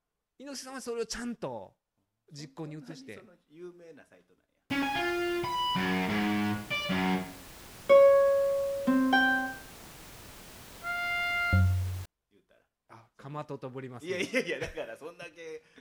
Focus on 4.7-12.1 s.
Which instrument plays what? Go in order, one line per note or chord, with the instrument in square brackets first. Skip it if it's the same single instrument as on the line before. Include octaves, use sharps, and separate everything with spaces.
[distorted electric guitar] C#4
G#5
F4
B5
F#2
G#2
D5
F#2
[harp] C#5
C4
G5
[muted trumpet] F5
[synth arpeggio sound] F#2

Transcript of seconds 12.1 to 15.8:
言うたら。あかまととぶりますいやいやいやだからそんだけ